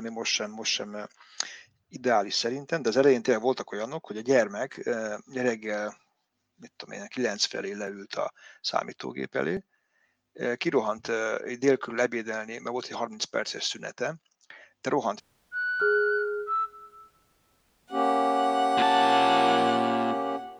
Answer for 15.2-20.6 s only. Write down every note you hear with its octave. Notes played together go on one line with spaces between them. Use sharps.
F#6
G#4 F6
E6
A#3 C#4 G4 F#5
A#2 A5